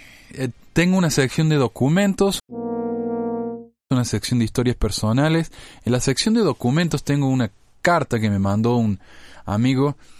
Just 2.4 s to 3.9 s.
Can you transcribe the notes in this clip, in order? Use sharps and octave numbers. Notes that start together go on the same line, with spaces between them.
B1 B2 A#3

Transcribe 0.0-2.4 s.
eh, tengo una sección de documentos,